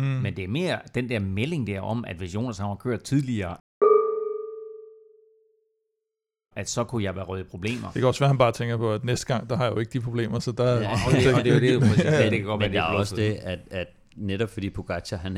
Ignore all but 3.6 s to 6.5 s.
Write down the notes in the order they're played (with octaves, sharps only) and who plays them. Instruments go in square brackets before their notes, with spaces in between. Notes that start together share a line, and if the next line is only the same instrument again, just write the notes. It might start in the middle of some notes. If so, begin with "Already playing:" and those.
[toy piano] G#4 A4